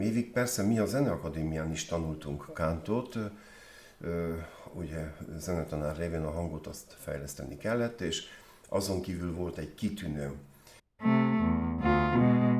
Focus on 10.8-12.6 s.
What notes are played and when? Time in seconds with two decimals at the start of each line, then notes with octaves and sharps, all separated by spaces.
11.02 C3 A3
11.42 E2
11.80 D2 F4
12.16 B2 G#3